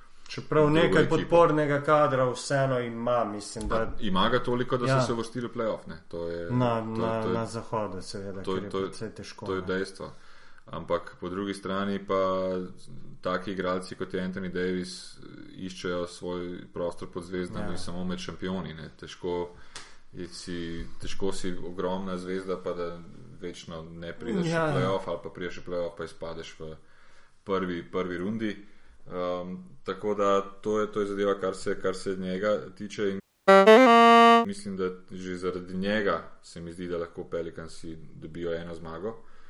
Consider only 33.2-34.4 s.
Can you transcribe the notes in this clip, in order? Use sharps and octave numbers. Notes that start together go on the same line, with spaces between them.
G3
A3
C4
A#3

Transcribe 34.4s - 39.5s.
mislim, da že zaradi njega se mi zdi, da lahko Pelikansi dobijo eno zmago.